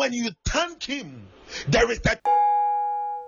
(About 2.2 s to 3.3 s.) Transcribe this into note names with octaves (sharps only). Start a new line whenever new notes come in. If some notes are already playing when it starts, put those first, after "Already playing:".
B4 G#5